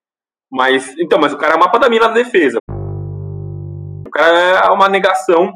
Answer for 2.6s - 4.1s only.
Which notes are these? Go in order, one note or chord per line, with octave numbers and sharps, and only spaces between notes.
G1